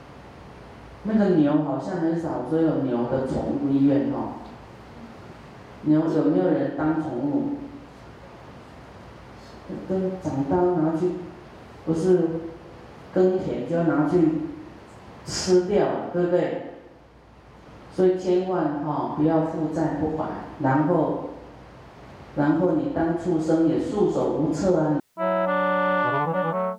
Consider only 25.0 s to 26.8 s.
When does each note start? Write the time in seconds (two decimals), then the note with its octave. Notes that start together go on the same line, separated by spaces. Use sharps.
25.18 F#3 E4
25.47 D4
26.04 B2
26.11 C#3
26.19 D3
26.26 E3
26.33 F#3 D4
26.43 E3
26.52 F#3 A3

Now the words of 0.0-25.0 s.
那个牛好像很少说有牛的宠物医院哦。牛有没有人当宠物？跟长大拿去，不是耕田就要拿去吃掉，对不对？所以千万哈不要负债不还，然后，然后你当畜生也束手无策啊！